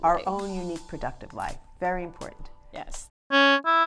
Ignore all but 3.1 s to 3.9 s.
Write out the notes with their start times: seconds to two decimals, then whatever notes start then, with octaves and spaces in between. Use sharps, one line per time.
3.32 C#4
3.66 E4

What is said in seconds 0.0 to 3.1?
Our, own unique productive life. Very important. Yes.